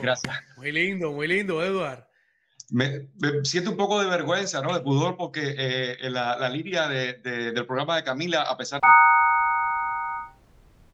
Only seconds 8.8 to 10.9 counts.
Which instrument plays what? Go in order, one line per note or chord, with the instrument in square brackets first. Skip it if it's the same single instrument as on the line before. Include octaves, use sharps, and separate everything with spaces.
[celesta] G5 A#5 D#6 F#6 C#7